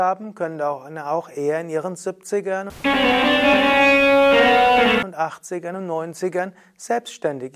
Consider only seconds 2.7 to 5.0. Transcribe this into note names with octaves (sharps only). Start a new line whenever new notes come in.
C#4
C4
B3
C4
D4
C#4
C4
C#4
A#3
B3
A#3
A3